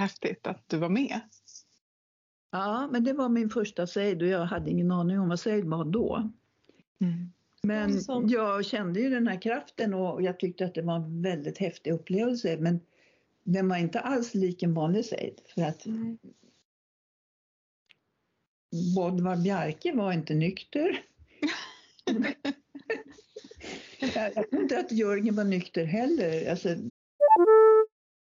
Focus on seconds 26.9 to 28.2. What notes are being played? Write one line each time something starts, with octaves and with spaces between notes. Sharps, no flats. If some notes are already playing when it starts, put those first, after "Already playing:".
D5
A5
F4
A4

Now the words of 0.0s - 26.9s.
häftigt att du var med. Ja, men det var min första sejd och jag hade ingen aning om vad sejd var då. Men Ja, som- jag kände ju den här kraften och jag tyckte att det var en väldigt häftig upplevelse. Men den var inte alls lik en vanlig sejd. För att Bodvar Bjarke var inte nykter. jag tror inte att Jörgen var nykter heller. Alltså,